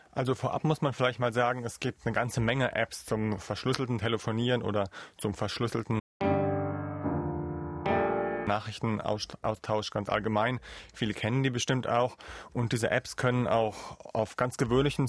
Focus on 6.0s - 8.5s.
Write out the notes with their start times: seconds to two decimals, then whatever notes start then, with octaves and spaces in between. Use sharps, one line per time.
6.20 A1 G2 D3 G3
7.03 F1 D#2 D3 F3
7.85 A#1 A#2 G3 A3